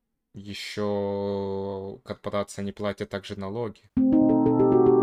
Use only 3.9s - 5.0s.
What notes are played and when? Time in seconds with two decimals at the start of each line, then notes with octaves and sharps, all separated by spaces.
3.97 A3 C4
4.12 D#4
4.21 B2
4.29 A4
4.46 B2 A4
4.59 G4
4.71 A3 F#4
4.86 G4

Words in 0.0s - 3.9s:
еще корпорация не платит также налоги.